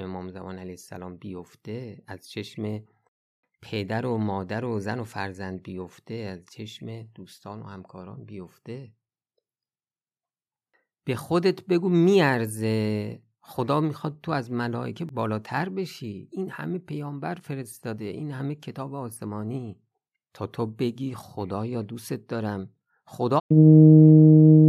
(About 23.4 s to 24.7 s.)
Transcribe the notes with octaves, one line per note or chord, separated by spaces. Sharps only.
D#3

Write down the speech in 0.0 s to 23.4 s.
امام زمان علیه السلام بیفته از چشم پدر و مادر و زن و فرزند بیفته از چشم دوستان و همکاران بیفته. به خودت بگو میارزه. خدا می‌خواد تو از ملائکه بالاتر بشی. این همه پیامبر فرستاده. این همه کتاب آسمانی. تا تو بگی خدا یا دوستت دارم. خدا